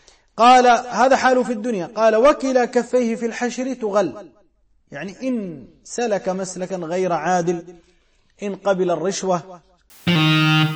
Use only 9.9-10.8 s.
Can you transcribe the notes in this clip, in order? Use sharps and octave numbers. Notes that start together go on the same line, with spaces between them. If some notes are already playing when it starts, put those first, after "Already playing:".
F3
D#3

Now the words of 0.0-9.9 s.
قال هذا حاله في الدنيا. قال وكلا كفيه في الحشر تغل. يعني إن سلك مسلكا غير عادل إن قبل الرشوة